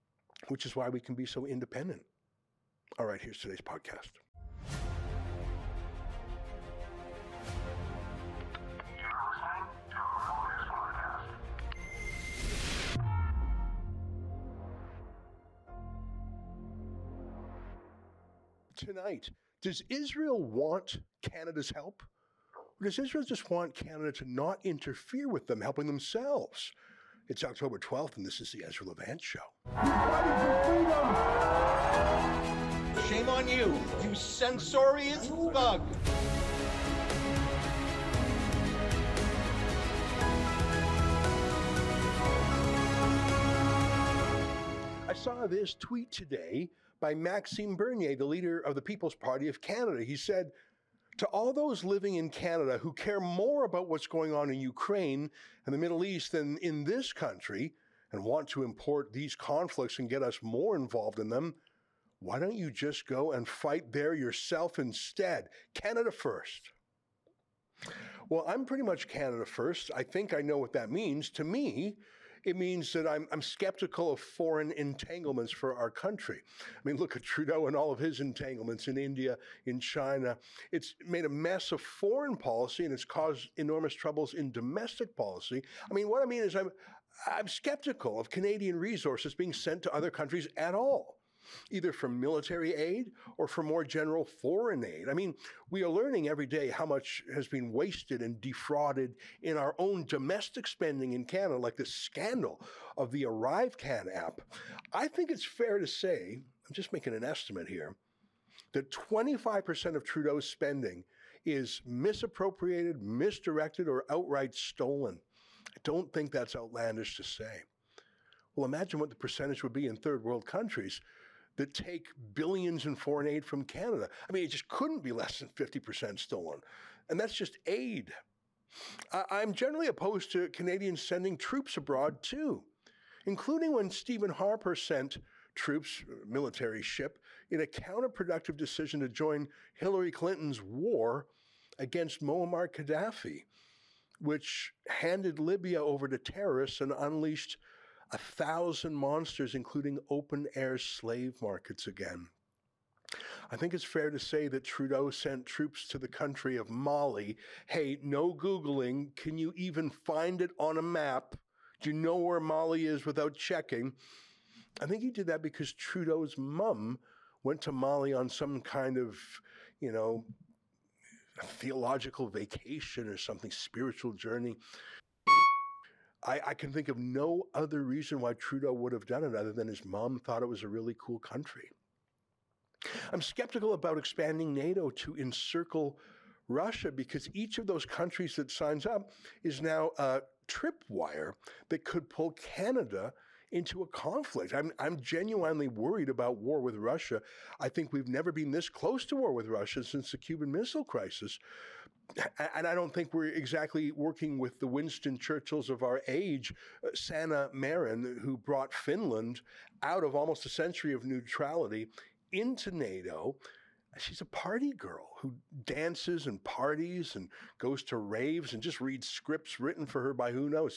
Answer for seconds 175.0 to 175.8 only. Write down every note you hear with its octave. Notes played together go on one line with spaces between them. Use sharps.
C#6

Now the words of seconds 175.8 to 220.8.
I, I, can think of no other reason why Trudeau would have done it other than his mom thought it was a really cool country. I'm skeptical about expanding NATO to encircle Russia because each of those countries that signs up is now a tripwire that could pull Canada into a conflict. I'm, I'm genuinely worried about war with Russia. I think we've never been this close to war with Russia since the Cuban Missile Crisis. And I don't think we're exactly working with the Winston Churchills of our age, uh, Sanna Marin, who brought Finland out of almost a century of neutrality into NATO she's a party girl who dances and parties and goes to raves and just reads scripts written for her by who knows.